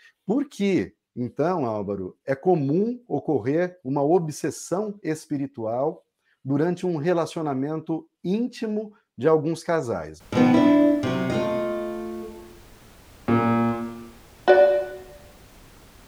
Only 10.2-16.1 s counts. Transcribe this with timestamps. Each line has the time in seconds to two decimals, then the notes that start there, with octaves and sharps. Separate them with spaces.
10.32 B2 D#3 F3 B3
10.54 D4 E4
11.03 C3 F#3
11.30 A3 F4 D#5
13.28 A#2
14.48 F#4 D5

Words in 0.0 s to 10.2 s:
Por que, então, Álvaro, é comum ocorrer uma obsessão espiritual durante um relacionamento íntimo de alguns casais?